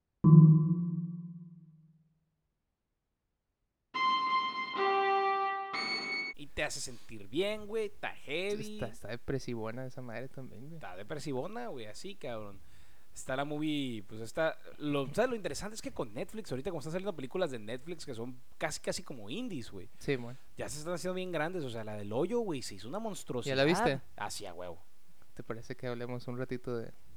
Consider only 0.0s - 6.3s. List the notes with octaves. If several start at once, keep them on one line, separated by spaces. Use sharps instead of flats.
D#3 F3
C6
C6
G4
C#7